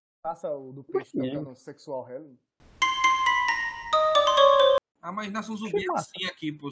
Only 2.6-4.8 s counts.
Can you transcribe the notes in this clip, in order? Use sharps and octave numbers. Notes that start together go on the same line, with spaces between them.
C6 C7
C6 C7
B5 B6
A#5 A#6
D#5 D#6
D5 D6
C6
C#5 C#6
C5 C6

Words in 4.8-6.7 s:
Ah, mas Nação Zumbi Que é assim aqui, pô.